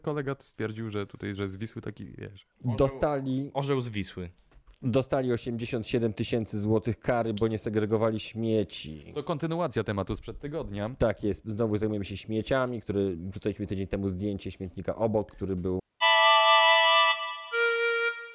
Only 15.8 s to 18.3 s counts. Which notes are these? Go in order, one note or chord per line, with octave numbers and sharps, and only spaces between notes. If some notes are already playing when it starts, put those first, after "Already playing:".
E5 A5 B5 D6
A#4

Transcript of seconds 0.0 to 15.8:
kolega stwierdził, że tutaj, że z Wisły taki, wiesz. Dostali, Orzeł z Wisły. Dostali 87 tysięcy złotych kary, bo nie segregowali śmieci. To kontynuacja tematu sprzed tygodnia. Tak jest, znowu zajmujemy się śmieciami, który wrzucaliśmy tydzień temu zdjęcie śmietnika obok, który był